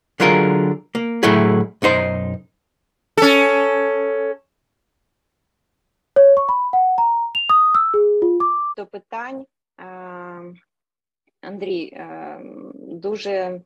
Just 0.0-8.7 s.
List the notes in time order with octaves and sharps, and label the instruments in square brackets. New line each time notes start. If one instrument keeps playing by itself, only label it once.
[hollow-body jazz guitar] D3 F#3 F4 G#4 A#4
A#3
A2 F#3 A3 E4 G#4
B1 F#2 D#4 C5
[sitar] C#4 A4
[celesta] C#5
C#6
B5
F#5
A#5
F7
D#6
E6
G#4
F4
D6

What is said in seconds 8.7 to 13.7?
до питань, Андрій, дуже